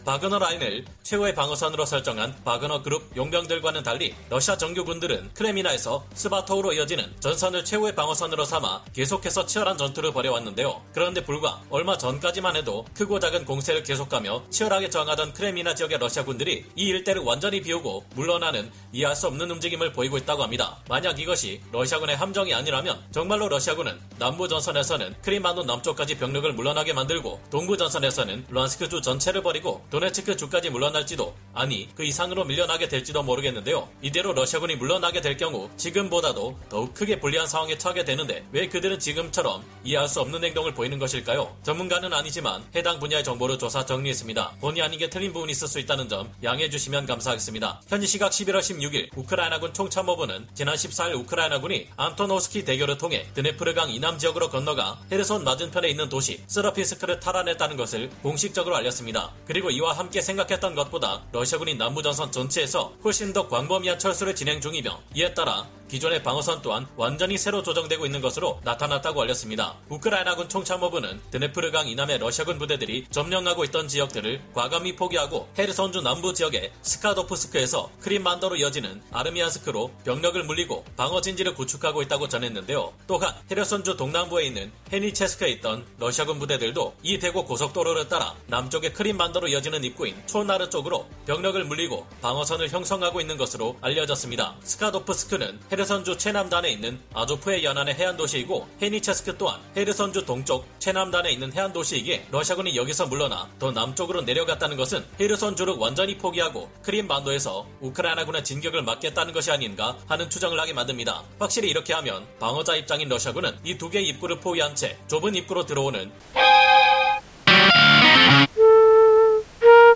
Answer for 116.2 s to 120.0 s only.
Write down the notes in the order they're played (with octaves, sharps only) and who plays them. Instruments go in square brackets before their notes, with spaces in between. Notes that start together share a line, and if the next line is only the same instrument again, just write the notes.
[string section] C5 G5 G#5 D#6
[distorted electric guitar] F#3 G3
D2 F5
B3 D#4
C4 A4
C#3
[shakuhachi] A4
A#4